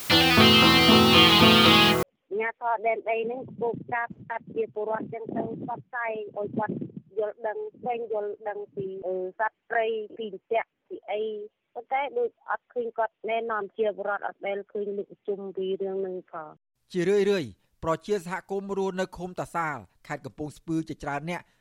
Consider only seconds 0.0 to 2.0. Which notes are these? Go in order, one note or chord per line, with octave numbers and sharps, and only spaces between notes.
E2 D4
C4
B3
B2 A3 C4
E2
B2 A3
E2 F3
G#3
B2 F3 A3
E2 G#3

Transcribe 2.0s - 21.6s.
ញ៉ាថតដែនដីនឹងគោកកាប់កាត់ជាពលរដ្ឋចឹងទៅផ្សព្វផ្សាយឲ្យគាត់យល់ដឹងផ្សេងយល់ដឹងពីសត្វព្រៃពីចាក់ពីអីប៉ុន្តែដូចអត់ឃើញគាត់ណែនាំជាបរដ្ឋអត់ដែលឃើញលើកប្រជុំពីរឿងនឹងផងជារឿយរឿយប្រជាសហគមន៍រស់នៅឃុំតាសាលខេត្តកំពង់ស្ពឺជាច្រើនអ្នក